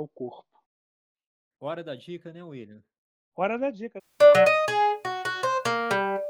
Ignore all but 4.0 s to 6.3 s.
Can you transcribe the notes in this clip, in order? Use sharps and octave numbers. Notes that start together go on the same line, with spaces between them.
D4
F#3
D#5
G#4
F#4
F#4
C5
A#3
G3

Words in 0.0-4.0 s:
é o corpo. Hora da dica, né, William? Hora da dica,